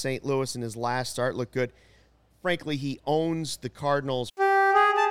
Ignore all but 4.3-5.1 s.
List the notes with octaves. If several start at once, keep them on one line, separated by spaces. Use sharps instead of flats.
G4
G#4
A5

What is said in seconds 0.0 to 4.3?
St. Louis in his last start. Looked good. Frankly, he owns the Cardinals